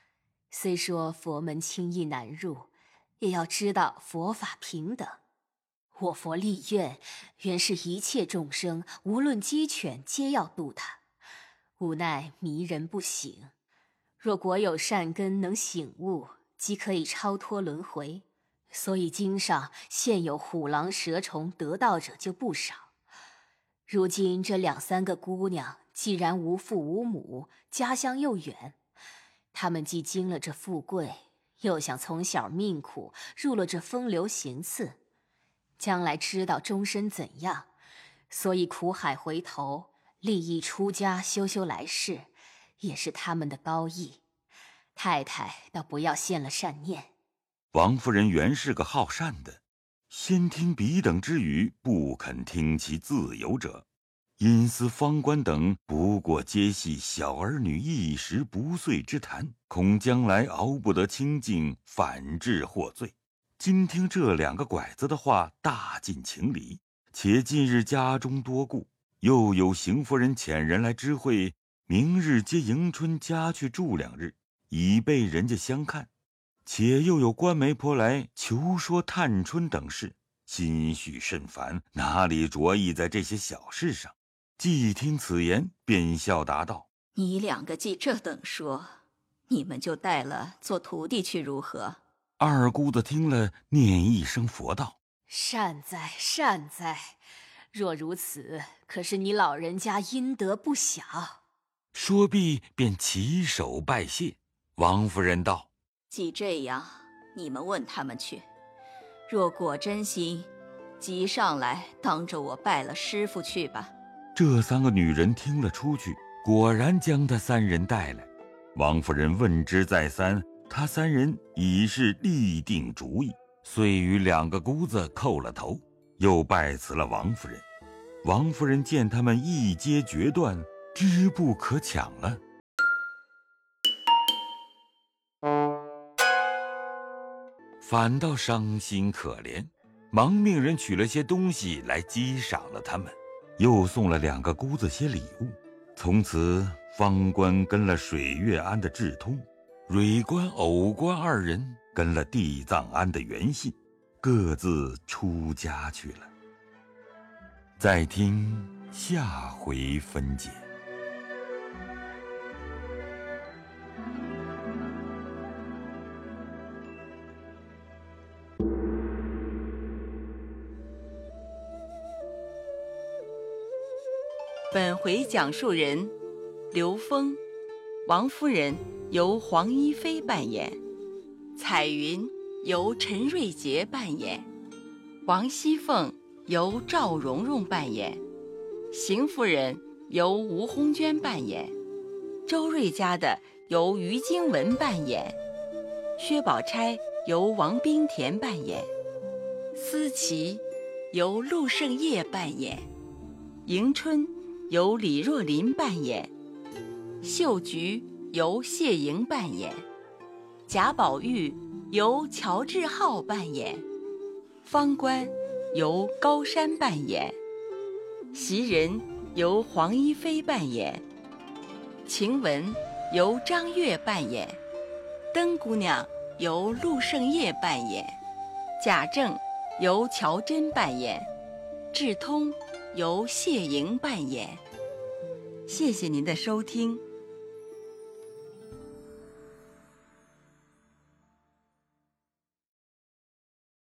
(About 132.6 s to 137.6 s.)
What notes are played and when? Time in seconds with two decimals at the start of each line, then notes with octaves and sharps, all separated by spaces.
132.79 F6
133.85 F#7
134.07 A#5
134.28 G7
135.43 D3
136.18 B3 C5 F#5 G#5